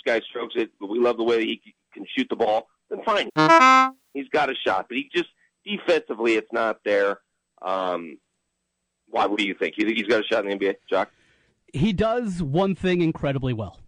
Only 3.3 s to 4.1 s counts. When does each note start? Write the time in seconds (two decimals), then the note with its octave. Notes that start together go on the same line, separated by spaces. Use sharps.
3.37 D#3
3.48 E4
3.59 C4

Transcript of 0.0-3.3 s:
guy strokes it, but we love the way he can shoot the ball, then fine,